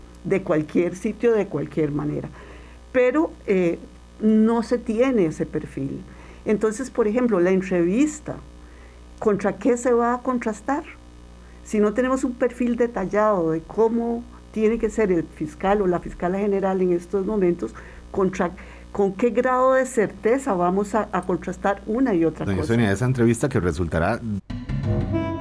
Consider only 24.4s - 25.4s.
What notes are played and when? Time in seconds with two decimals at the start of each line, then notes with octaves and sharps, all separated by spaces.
24.50 B3
24.69 C#3 G#3
24.83 G1 C#2 A#2
25.00 F#2 C#4
25.12 E4